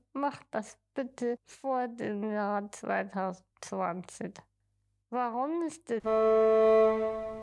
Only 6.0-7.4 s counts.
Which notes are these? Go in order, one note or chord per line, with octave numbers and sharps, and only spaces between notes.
A3